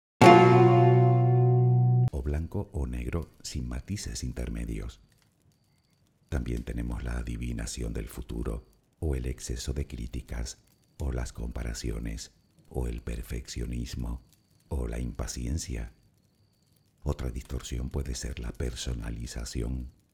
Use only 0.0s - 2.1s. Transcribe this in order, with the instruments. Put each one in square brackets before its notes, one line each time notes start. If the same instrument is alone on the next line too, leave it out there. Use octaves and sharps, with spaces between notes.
[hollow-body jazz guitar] B2 F#3 F4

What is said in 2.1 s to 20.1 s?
o blanco o negro sin matices intermedios también tenemos la adivinación del futuro, o el exceso de críticas, o las comparaciones, o el perfeccionismo, o la impaciencia. Otra distorsión puede ser la personalización,